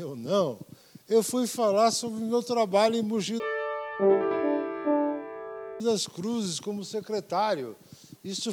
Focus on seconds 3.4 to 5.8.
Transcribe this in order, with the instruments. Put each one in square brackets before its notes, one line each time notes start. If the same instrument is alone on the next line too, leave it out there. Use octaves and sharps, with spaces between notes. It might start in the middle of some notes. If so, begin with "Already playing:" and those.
Already playing: [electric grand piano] A4 D5
[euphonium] G3
[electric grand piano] E4 A4
G4
E4
[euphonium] D4
D4